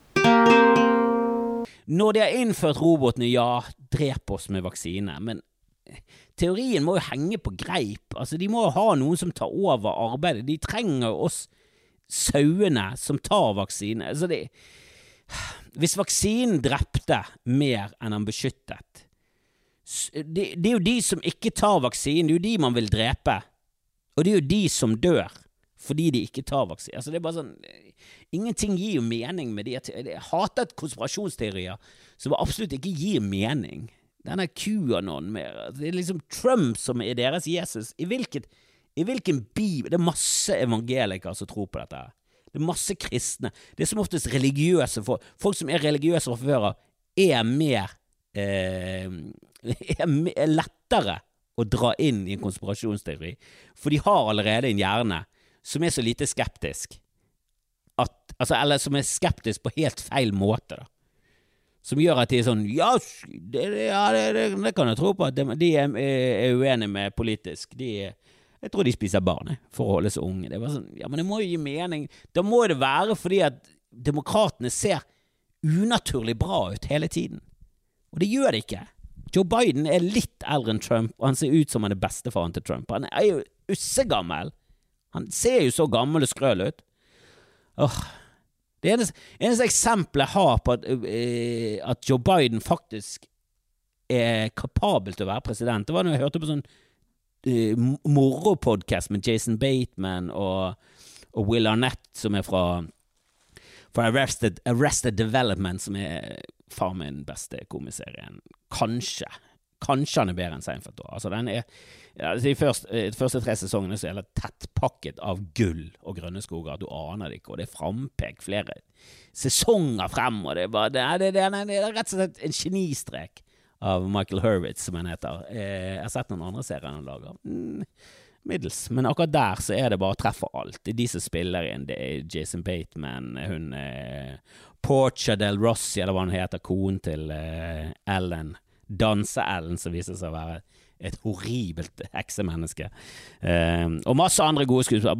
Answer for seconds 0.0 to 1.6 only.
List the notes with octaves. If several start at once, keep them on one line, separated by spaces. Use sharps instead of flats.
G4
A#3 A#4
C4 A#4 C5
A#3